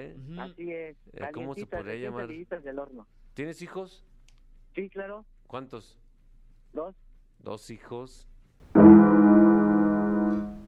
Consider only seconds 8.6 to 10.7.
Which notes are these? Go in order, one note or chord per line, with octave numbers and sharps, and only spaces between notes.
G#2 E3 G#3 E4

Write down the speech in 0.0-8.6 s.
¿eh? Así es. Eh, ¿cómo se podría llamar? del horno. ¿Tienes hijos? Sí, claro. ¿Cuántos? Dos. Dos hijos.